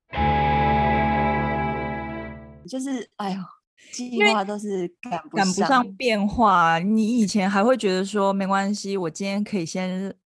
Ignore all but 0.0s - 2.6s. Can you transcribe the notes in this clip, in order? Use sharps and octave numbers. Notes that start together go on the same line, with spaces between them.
D2 C3 E4 C5 E5 G#5